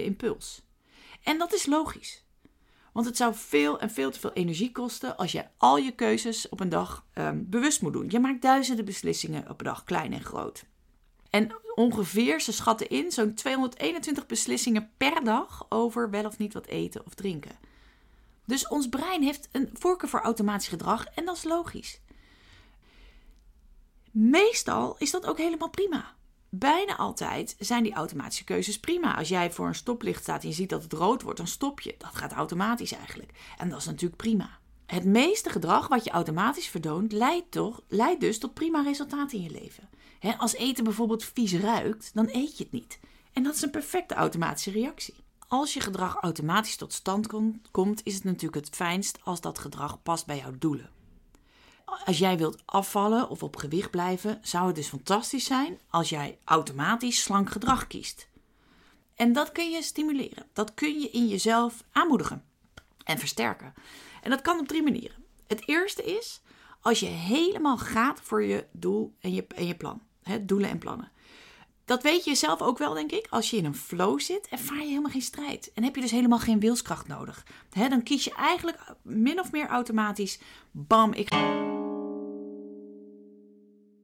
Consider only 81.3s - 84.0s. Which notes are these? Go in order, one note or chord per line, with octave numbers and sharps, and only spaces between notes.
G#3 C#4 D4 F#5